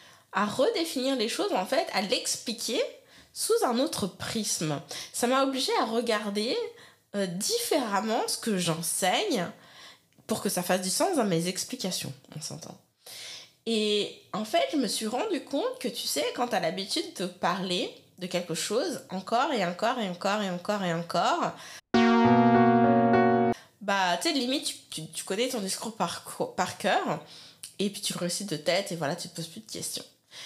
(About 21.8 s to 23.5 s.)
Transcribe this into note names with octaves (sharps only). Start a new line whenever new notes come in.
A#3 F#4
B2
F#4
C#4
F#4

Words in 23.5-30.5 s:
bah, tu sais, limite, tu, connais ton discours par, cœur et puis tu le récites de tête et voilà, tu te poses plus de questions.